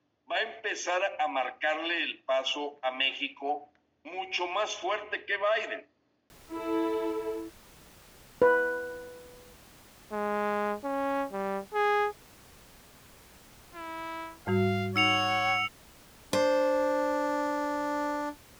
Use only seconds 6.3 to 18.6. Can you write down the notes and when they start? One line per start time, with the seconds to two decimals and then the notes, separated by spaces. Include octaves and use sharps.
6.52 E4 A4
8.42 B4
10.12 G#3
10.84 C#4
11.32 G3
11.74 G#4
13.75 E4
14.47 G#2 G3 F#4 F5
14.96 D#4 C#5 F#5 E6 C#7 F7
16.33 D4 C5